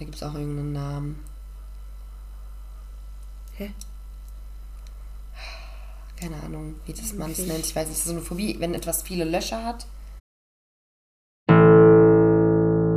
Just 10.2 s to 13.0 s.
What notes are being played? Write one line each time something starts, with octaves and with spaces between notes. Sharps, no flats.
A1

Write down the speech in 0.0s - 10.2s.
Da gibt es auch irgendeinen Namen. Hä? Keine Ahnung, wie das man es nennt. Ich weiß nicht, das ist so eine Phobie, wenn etwas viele Löcher hat.